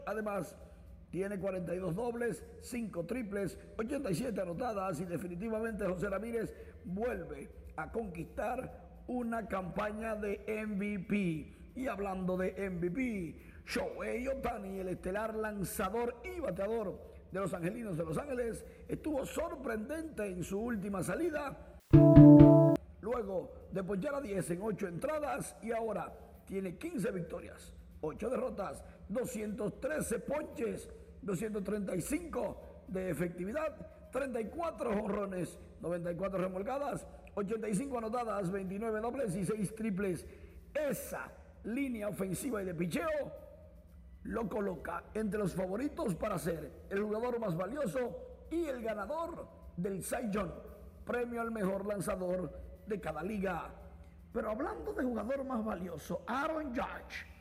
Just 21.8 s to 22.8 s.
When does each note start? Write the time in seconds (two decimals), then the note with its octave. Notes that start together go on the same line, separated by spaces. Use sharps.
21.93 D3 E4
22.16 D3 D4
22.40 D3 E4